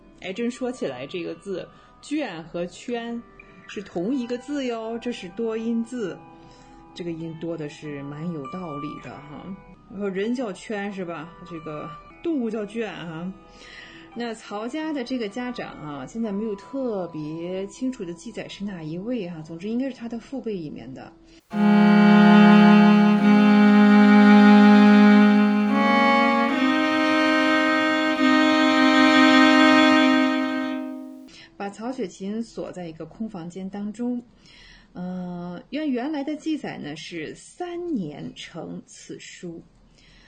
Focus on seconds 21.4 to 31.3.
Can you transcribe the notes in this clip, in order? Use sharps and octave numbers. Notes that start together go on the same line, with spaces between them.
F3 G#3
G#3 C4
A#3 C#4
C4 D#4
C4 D#4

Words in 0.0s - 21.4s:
哎，真说起来，这个字“圈”和“圈”是同一个字哟，这是多音字。这个音多的是蛮有道理的哈。然后人叫圈是吧？这个动物叫圈哈。那曹家的这个家长啊，现在没有特别清楚的记载是哪一位哈。总之应该是他的父辈里面的，